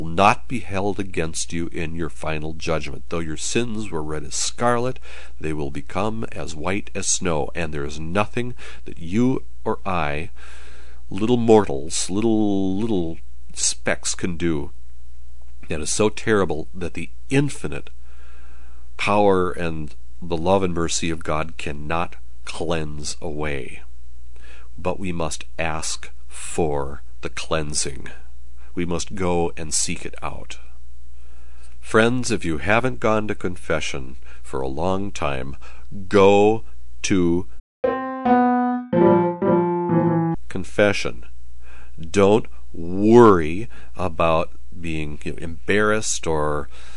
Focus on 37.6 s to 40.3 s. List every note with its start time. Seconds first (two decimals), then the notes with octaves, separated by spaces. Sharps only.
37.84 C4
38.25 B3
38.93 F3
39.01 G3
39.07 F3
39.42 G3
39.47 F3
39.89 E3
39.97 F3
40.07 E3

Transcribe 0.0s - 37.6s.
not be held against you in your final judgment. Though your sins were red as scarlet, they will become as white as snow, and there is nothing that you or I, little mortals, little little specks can do that is so terrible that the infinite power and the love and mercy of God cannot cleanse away. But we must ask for the cleansing. We must go and seek it out. Friends, if you haven't gone to confession for a long time, go to